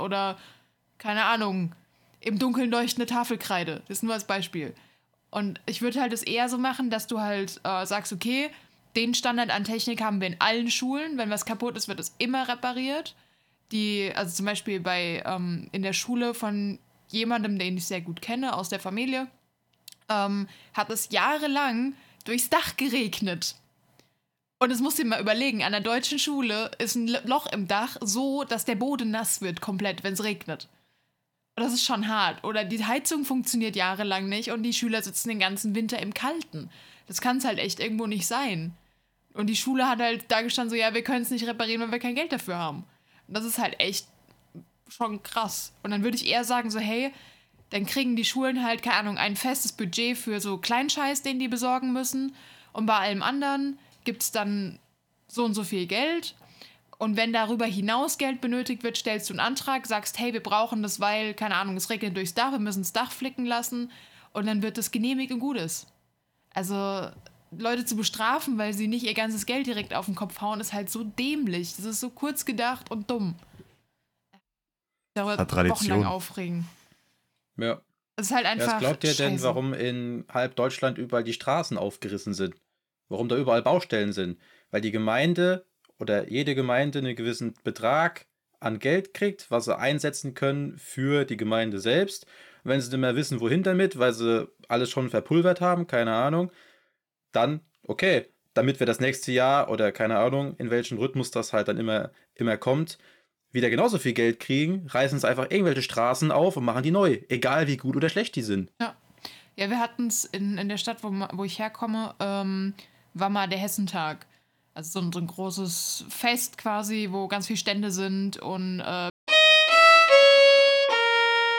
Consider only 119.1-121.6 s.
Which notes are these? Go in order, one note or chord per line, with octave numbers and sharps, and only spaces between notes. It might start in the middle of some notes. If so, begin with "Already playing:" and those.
D#5
E5
C#5
A#4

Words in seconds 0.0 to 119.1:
Oder, keine Ahnung, im Dunkeln leuchtende Tafelkreide. Das ist nur als Beispiel. Und ich würde halt es eher so machen, dass du halt äh, sagst, okay, den Standard an Technik haben wir in allen Schulen. Wenn was kaputt ist, wird es immer repariert. Die, also zum Beispiel bei ähm, in der Schule von jemandem, den ich sehr gut kenne, aus der Familie, ähm, hat es jahrelang durchs Dach geregnet. Und es muss dir mal überlegen, an der deutschen Schule ist ein Loch im Dach so, dass der Boden nass wird komplett, wenn es regnet. Und das ist schon hart. Oder die Heizung funktioniert jahrelang nicht und die Schüler sitzen den ganzen Winter im Kalten. Das kann es halt echt irgendwo nicht sein. Und die Schule hat halt da gestanden so, ja, wir können es nicht reparieren, weil wir kein Geld dafür haben. Und das ist halt echt schon krass. Und dann würde ich eher sagen so, hey, dann kriegen die Schulen halt, keine Ahnung, ein festes Budget für so Kleinscheiß, den die besorgen müssen. Und bei allem anderen gibt es dann so und so viel Geld. Und wenn darüber hinaus Geld benötigt wird, stellst du einen Antrag, sagst, hey, wir brauchen das, weil, keine Ahnung, es regnet durchs Dach, wir müssen das Dach flicken lassen. Und dann wird das genehmigt und gut ist. Also, Leute zu bestrafen, weil sie nicht ihr ganzes Geld direkt auf den Kopf hauen, ist halt so dämlich. Das ist so kurz gedacht und dumm. Darüber Tradition. wochenlang aufregen. Ja. Es ist halt einfach. Was glaubt ihr denn, scheiße. warum in halb Deutschland überall die Straßen aufgerissen sind? Warum da überall Baustellen sind? Weil die Gemeinde oder jede Gemeinde einen gewissen Betrag an Geld kriegt, was sie einsetzen können für die Gemeinde selbst. Und wenn sie nicht mehr wissen, wohin damit, weil sie alles schon verpulvert haben, keine Ahnung, dann, okay, damit wir das nächste Jahr oder keine Ahnung, in welchem Rhythmus das halt dann immer, immer kommt, wieder genauso viel Geld kriegen, reißen sie einfach irgendwelche Straßen auf und machen die neu. Egal wie gut oder schlecht die sind. Ja, ja wir hatten es in, in der Stadt, wo, wo ich herkomme, ähm, war mal der Hessentag. Also so ein, so ein großes Fest quasi, wo ganz viele Stände sind und äh,